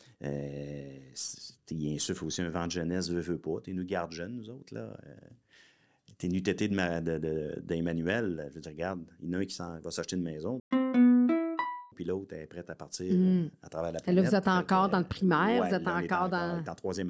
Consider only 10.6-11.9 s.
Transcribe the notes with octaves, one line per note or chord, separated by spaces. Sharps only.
C4
B3
E4
B5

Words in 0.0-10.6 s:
Euh, il insuffle aussi un vent de jeunesse, veut, veut pas. Tu nous garde jeunes, nous autres, là. Euh, T'es nu tété de de- de- d'Emmanuel. Je veux dire, regarde, il y en a un qui s'en- va s'acheter une maison,